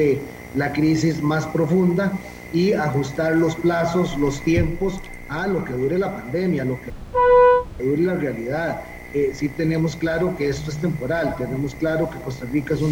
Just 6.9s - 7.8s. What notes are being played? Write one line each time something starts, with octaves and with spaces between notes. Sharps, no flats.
B4